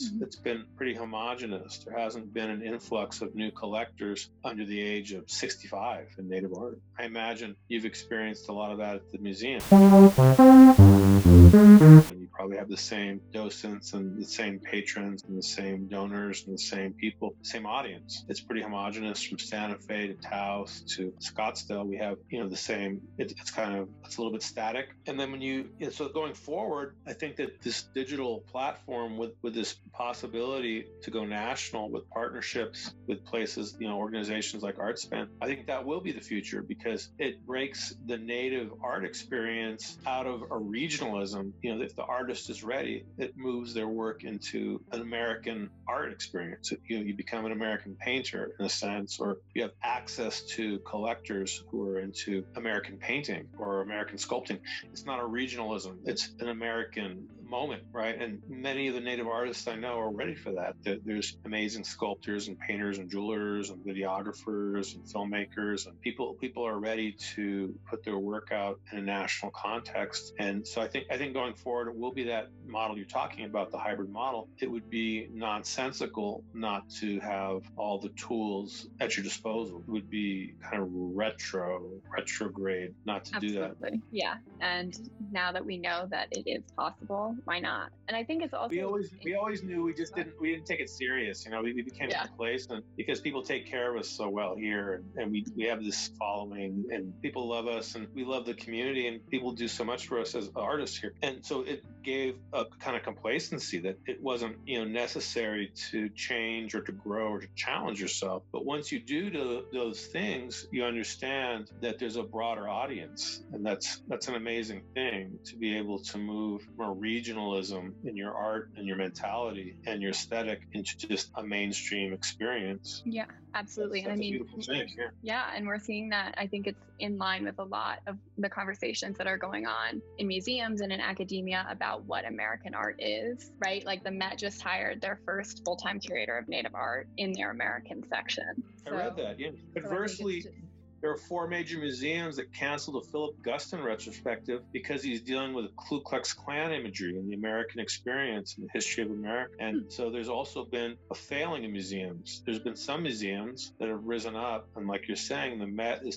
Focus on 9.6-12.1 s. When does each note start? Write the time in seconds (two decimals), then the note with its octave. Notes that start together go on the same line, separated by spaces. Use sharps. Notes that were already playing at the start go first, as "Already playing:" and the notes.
9.72 G3
10.18 C3
10.39 C4
10.78 G2
11.25 F2
11.53 G#3
11.80 D#3